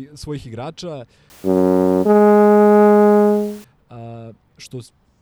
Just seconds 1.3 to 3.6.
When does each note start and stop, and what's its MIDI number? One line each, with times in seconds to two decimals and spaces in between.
1.45 2.03 42
2.05 3.60 56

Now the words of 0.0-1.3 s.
svojih igrača,